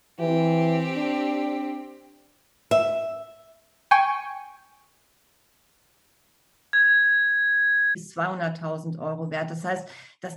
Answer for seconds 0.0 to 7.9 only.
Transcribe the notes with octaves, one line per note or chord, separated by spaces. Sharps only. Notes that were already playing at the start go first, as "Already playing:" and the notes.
E3 C4 G4
D4
E5
G5 G#5 C#6
G#6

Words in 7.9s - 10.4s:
ist 200.000 Euro wert. Das heißt, dass